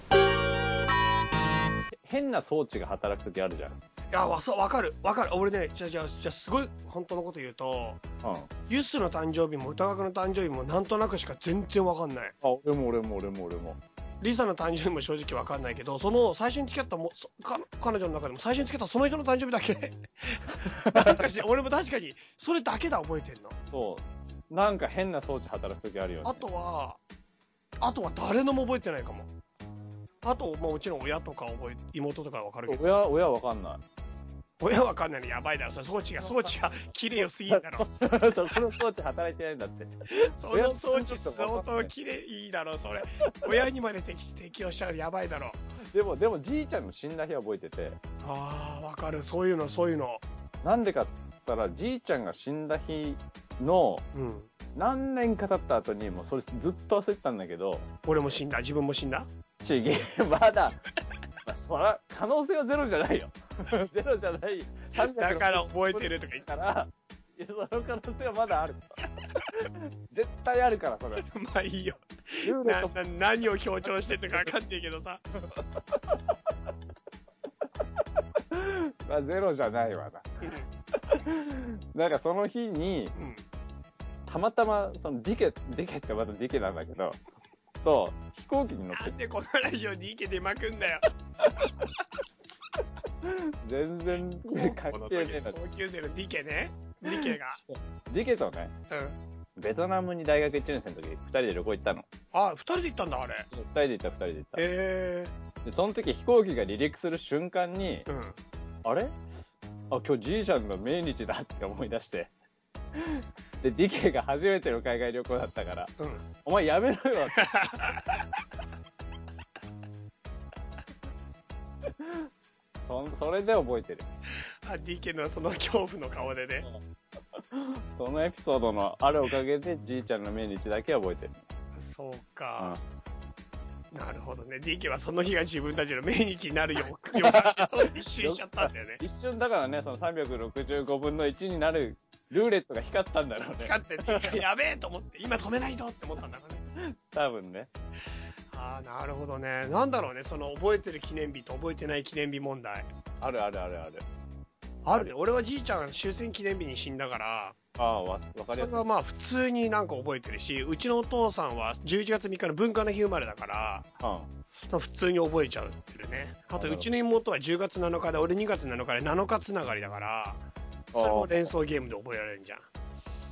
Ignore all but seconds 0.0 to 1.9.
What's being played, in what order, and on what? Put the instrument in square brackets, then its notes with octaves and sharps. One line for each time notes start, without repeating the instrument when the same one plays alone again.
[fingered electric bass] A1 [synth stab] G4 C#5 G5 [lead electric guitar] A#4 [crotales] G6 D7 F#7
[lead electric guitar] E4 B5 [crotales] C#6 A#6
[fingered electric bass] A1 [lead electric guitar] D#3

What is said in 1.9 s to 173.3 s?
変な装置が働くときあるじゃん。いや、わ、そう、わかる。わかる。俺ね、じゃあ、じゃあ、じゃあ、すごい、本当のこと言うと、うん。ユスの誕生日も歌楽の誕生日もなんとなくしか全然わかんない。あ、俺も俺も俺も俺も。リサの誕生日も正直わかんないけど、その最初に付き合ったも、そか彼女の中でも最初に付き合ったその人の誕生日だけ。なんかし、俺も確かに、それだけだ覚えてんの。そう。なんか変な装置働くときあるよね。あとは、あとは誰のも覚えてないかも。あと、まあもちろん親とか覚え、妹とかはわかるけど、親、親わかんない。親わかんないのやばいだろ。装置が、装置が綺麗よすぎんだろ。そこの装置働いてないんだって。その装置相当綺麗いいだろ、それ。親にまで適適用しちゃうやばいだろ。でも、でもじいちゃんの死んだ日は覚えてて、ああ、わかる。そういうの、そういうの。なんでかって言ったら、じいちゃんが死んだ日のうん。何年か経った後に、もうそれずっと焦ってたんだけど、俺も死んだ。自分も死んだ。ちげえ、まだ、まあそら、可能性はゼロじゃないよ。ゼロじゃない。360だから覚えてるとか言っから、いや、その可能性はまだある。絶対あるから、それ。まあいいよ。な、な、何を強調してるのかわかんないけどさ。はゼロじゃないわな。なんかその日に、うん。たまたま、そのディケ、ディケってまたディケなんだけど、と、飛行機に乗って、なんでこのラジオに池出まくんだよ。全然関この時係ねえな。高級生のディケね。ディケが。ディケとね、うん。ベトナムに大学1年生の時、二人で旅行行ったの。あ、二人で行ったんだ、あれ。二人で行った、二人で行った。えで、その時飛行機が離陸する瞬間にえ、うん。あれ？あ、今日じいちゃんの命日だって思い出して。で、ディケが初めての海外旅行だったから、うん。お前やめろよって。そんそれで覚えてる。あ、ディケのその恐怖の顔でね。そのエピソードのあるおかげで、じいちゃんの命日だけ覚えてる。そうか。なるほどね。ディケはその日が自分たちの命日になるよ。よ一瞬しちゃったんだよね。一瞬だからね、その365分の1になる ルーレットが光ったんだろうね。光って、ディケやべえと思って、今止めないとって思ったんだからね。多分ね。ああ、なるほどね。なんだろうね。その覚えてる記念日と覚えてない記念日問題。あるあるあるある。あるね。俺はじいちゃん終戦記念日に死んだから、ああ、わ、わかそりやすい。れはまあ普通になんか覚えてるし、うちのお父さんは11月3日の文化の日生まれだから、うん。普通に覚えちゃうってるね。あと、うちの妹は10月7日で、俺2月7日で7日つながりだから、それも連想ゲームで覚えられるじゃん。